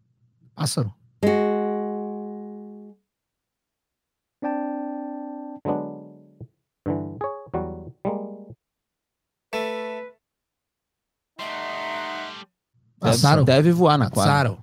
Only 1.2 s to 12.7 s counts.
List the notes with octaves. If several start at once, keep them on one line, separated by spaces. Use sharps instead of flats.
G#3 F#4
C4 D4 D5 G5 A5
D3 F#3 G#3 B3 D4
G2 D3 E3
G#4 C#5
E2 F#3 G3 F#4
G3 G#3 A#3
A3 B4
G3 A3 D#4 E5 F#5 C6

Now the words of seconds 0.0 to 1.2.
Pássaro?